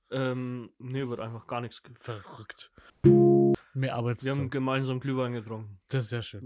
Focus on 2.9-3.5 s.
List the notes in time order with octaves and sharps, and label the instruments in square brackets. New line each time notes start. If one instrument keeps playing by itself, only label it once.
[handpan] C#3 G#3 F4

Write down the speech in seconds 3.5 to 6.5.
Mehr Wir Arbeitszeit. haben gemeinsam Glühwein getrunken das ist sehr schön.